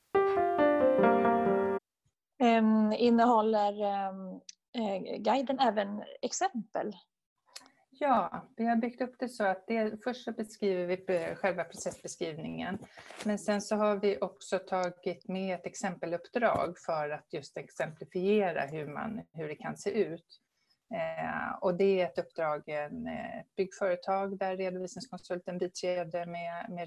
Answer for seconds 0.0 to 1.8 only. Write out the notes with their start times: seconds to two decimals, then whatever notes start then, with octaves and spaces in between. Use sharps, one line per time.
0.15 G4
0.37 F4
0.58 D4
0.80 C4
0.98 G3
1.03 A#3
1.25 A#3
1.46 G3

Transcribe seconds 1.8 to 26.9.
Um, innehåller um, guiden även exempel? Ja, vi har byggt upp det så att det, först så beskriver vi själva processbeskrivningen. Men sen så har vi också tagit med ett exempeluppdrag för att just exemplifiera hur, man, hur det kan se ut. Eh, och det är ett uppdrag, en, eh, ett byggföretag där redovisningskonsulten biträder med, med